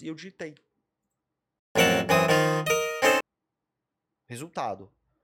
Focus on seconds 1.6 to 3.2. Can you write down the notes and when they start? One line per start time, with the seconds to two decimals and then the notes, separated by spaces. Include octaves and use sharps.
1.76 A1 F2 F#3 A#4 F#5 A5
2.09 F#2 E3 C4 D#6
2.29 D#3 F3 D#4 F4
2.67 A#4 D#5
3.02 C4 C#4 D#4 A4 C5